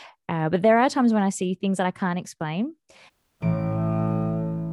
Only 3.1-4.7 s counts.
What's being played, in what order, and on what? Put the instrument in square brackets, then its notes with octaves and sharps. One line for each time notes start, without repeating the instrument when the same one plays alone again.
[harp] A1 E3 D7 [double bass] A2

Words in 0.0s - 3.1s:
Uh, but there are times when I see things that I can't explain.